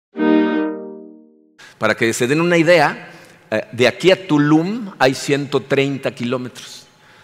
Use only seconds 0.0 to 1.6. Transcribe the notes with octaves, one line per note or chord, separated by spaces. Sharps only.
G3 A#3 D#4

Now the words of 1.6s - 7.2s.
Para que se den una idea, eh, de aquí a Tulum hay 130 kilómetros.